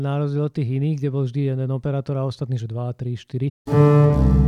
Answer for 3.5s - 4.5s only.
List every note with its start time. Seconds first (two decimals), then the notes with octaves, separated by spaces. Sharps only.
3.69 D3
4.15 C2